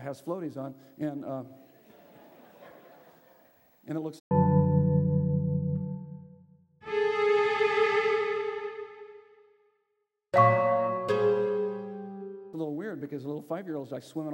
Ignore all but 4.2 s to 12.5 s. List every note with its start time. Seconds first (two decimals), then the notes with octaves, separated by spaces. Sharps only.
4.31 F#2 D3 F3 F#3 B4 A5
6.84 G#4 A4
10.34 A#2 F#3 C#5 F5 C#6
11.08 G3 G#4 C5